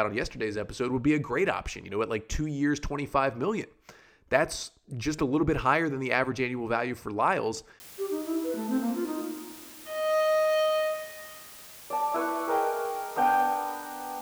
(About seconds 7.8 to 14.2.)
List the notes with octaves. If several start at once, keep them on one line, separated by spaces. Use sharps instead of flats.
G4
D#4
E4
B4
A3
C4
A#3
F4
D#4
D#5
D5 A5
E4 B4 C#6
G#4 A#4 D#5 G5
B3 D4 G5 A#5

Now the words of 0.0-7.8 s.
on yesterday's episode, would be a great option, you know, at like two years, 25 million. That's just a little bit higher than the average annual value for Lyles.